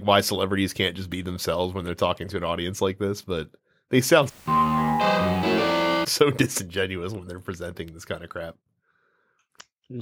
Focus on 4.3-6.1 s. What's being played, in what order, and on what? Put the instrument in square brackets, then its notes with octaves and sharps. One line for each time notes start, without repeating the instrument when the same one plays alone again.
[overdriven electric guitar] D#2 [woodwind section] G4 C6
[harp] B4 G#5 A#5
[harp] F3 G3 [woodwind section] G4 D#5 [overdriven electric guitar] B4 C5
[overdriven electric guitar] F#2
[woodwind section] F#2 [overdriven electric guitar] A3 E4
[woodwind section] F2 [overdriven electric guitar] E4 D5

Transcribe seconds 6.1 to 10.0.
so disingenuous when they're presenting this kind of crap. He's